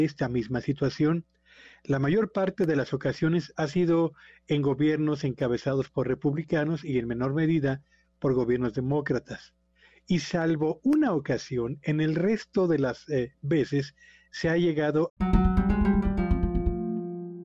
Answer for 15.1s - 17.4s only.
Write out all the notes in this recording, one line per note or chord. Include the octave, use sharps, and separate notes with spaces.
F#3 G3
F#3 A3
B3
G3 B3
G#3 B3
A3
G3
A3
G3 A#3
F3 B3
C4
B3
B3
A3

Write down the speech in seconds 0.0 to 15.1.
esta misma situación la mayor parte de las ocasiones ha sido en gobiernos encabezados por republicanos y en menor medida por gobiernos demócratas. Y salvo una ocasión, en el resto de las eh, veces se ha llegado